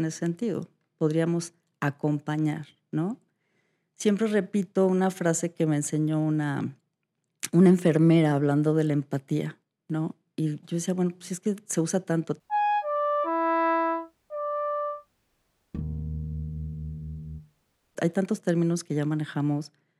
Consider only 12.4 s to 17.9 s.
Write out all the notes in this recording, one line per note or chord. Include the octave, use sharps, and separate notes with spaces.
G#5
D5
E4
D5
D1 D#2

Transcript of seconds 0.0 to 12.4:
ese sentido, podríamos acompañar, ¿no? Siempre repito una frase que me enseñó una, una enfermera hablando de la empatía, ¿no? Y yo decía, bueno, pues es que se usa tanto,